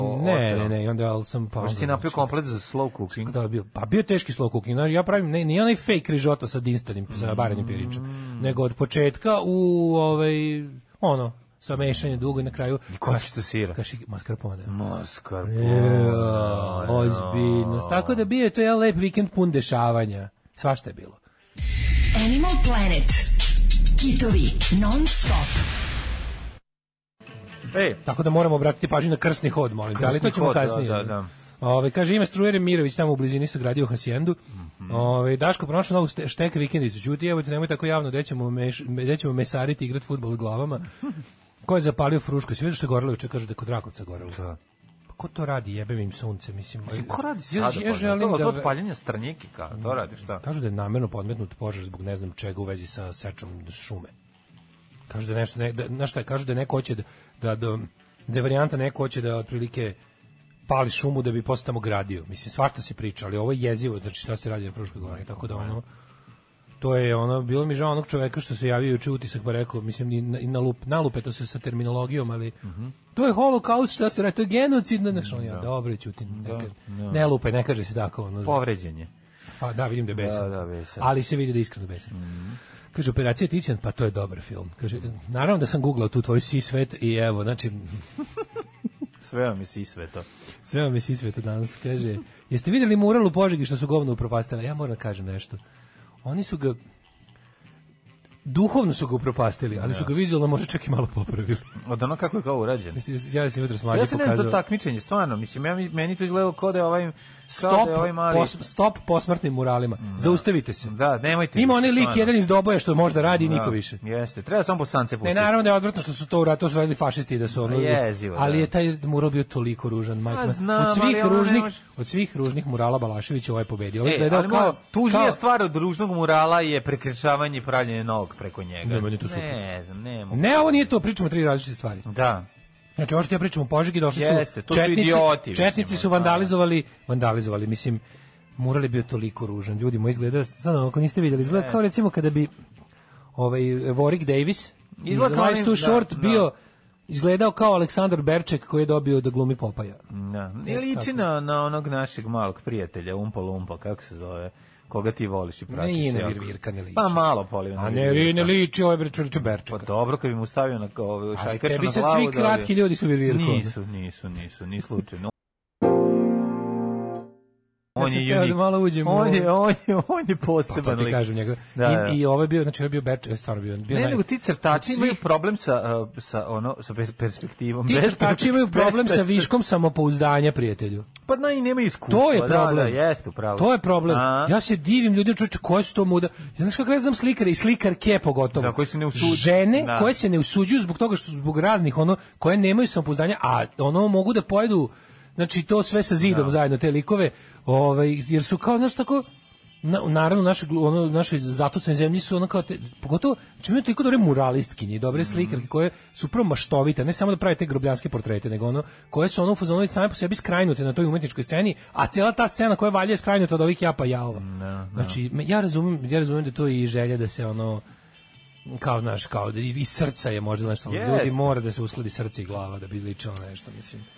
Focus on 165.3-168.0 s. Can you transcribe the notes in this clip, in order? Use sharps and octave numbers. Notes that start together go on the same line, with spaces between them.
A#2 F3 A#3 C4 G4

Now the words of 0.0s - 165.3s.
ne, ne, ne, i onda ali sam pa Možda si napravio komplet za slow cooking. da bio pa bio teški slow cooking znaš, ja pravim ne nije onaj fake rižoto sa instanim sa barenim piričem nego od početka u ovaj ono sa mešanjem dugo i na kraju kockica sira. kaši mascarpone Mascarpone. Ja, ozbiljnost. Tako da bio je to jedan lep vikend pun dešavanja. Svašta je bilo. Animal Planet. Kitovi non stop. Ej, Tako da moramo obratiti pažnju na krsni hod, molim te, ali to ćemo hod, da, kasnije. da, da. Ove, kaže, ime Strujer Mirović tamo u blizini sagradio Hasijendu. Ove, Daško pronašao novu štek vikendicu. Čuti, evo te nemoj tako javno, gde ćemo, meš, gde ćemo mesariti i igrati futbol s glavama. Ko je zapalio frušku? Svi vidiš što je gorelo juče, kaže da je kod Rakovca gorelo. Da. Pa ko to radi, jebem im sunce, mislim. Mislim, ko radi ja, sada? ja pa, želim to, da... to od paljenja stranjike, kao, to radi šta? Kažu da je namerno podmetnut požar zbog ne znam čega u vezi sa sečom šume. Kažu da je nešto, ne, da, znaš šta je, kažu da neko hoće da, da, da, da je varijanta neko hoće da otprilike pali šumu da bi posle tamo gradio. Mislim, svašta se priča, ali ovo je jezivo, znači šta se radi na Fruškoj gori, tako da ono, to je ono, bilo mi žao onog čoveka što se javio juče utisak pa rekao, mislim, i na, i na lup, nalupe to se sa terminologijom, ali to je holokaust, šta se radi, to je genocid, znaš, on ja, dobro, ćutim, ne, kaže- ne lupe, ne kaže se tako, ono, Povređen je. pa da, vidim da je besan. Da, da, besan. Ali se vidi da je iskreno besan. Kaže, operacija Ticijan, pa to je dobar film. Kaže, naravno da sam googlao tu tvoj si svet i evo, znači, Sve vam je si sve to. sve vam je si svet danas. Kaže, jeste vidjeli mural u Požegi što su govno upropastili? Ja moram da kažem nešto. Oni su ga, duhovno su ga upropastili, ali su ga vizualno možda čak i malo popravili. Od ono kako je kao urađen. Mislim, ja sam jutro smađe Ja se ne znam to pokazao. takmičenje, stvarno, mislim, ja, meni to izgledalo kao da je ovaj, kao Stop, da je ovaj mali... pos, stop posmrtnim muralima. Zaustavite se. Da, nemojte. Ima onaj lik jedan iz Doboja što možda radi Da, niko više. Jeste, treba samo bosance Ne, pustiti. naravno da je odvratno što su to uradili, to su radili fašisti da su ono. Jezivo, ali da. je taj mural bio toliko ružan, majka. A, moja. znam, od svih ne ružnih, može- od svih ružnih murala Balaševića ovaj pobedio. Ovo je E, izgledao kao tužnija kao- stvar od ružnog murala je prekrečavanje i pravljenje novog preko njega. Ne, to. Ne znam, ne mogu. Ne, ovo nije to, pričamo tri različite stvari. Da. Znači, ovo što ja pričam u Požegi, došli Jeste, su to su četnici, idioti, mislim, četnici su ono, vandalizovali, vandalizovali, mislim, mural je bio toliko ružan. Ljudi moji izgleda, sad ako niste vidjeli, izgleda kao recimo kada bi ovaj Warwick Davis Izgleda Life's Too da, Short da. bio izgledao kao Aleksandar Berček koji je dobio da glumi Popaja. Da. Ne liči na, na onog našeg malog prijatelja, Umpa Lumpa, kako se zove, koga ti voliš i pratiš. Ne, i jako. Virvirka ne liči. Pa malo poliva A ne, ne liči, ovo je Berček Berček. Pa dobro, kad bi mu stavio na ovaj A šajkaču na glavu. svi dobio. kratki ljudi su Virvirko. Nisu, nisu, nisu, ni slučajno.